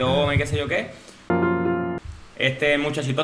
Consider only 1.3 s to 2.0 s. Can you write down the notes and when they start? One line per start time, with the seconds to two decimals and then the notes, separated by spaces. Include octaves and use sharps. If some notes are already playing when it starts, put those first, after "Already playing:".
Already playing: F#2 F3 A#3 F4
1.43 F4
1.65 F4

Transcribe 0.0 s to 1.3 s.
toma y qué sé yo qué,